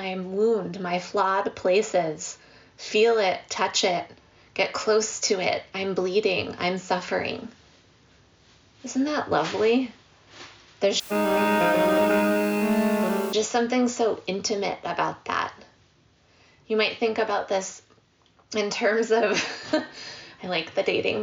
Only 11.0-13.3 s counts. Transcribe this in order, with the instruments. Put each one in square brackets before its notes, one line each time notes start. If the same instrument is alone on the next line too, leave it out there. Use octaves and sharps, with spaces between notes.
[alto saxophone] G#3 [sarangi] D#4
[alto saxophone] G3
G#3
F3
F#3
G3
G#3
G#3
[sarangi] A3
[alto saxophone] F#3
G3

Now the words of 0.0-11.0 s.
my wound, my flawed places. Feel it, touch it, get close to it. I'm bleeding, I'm suffering. Isn't that lovely? There's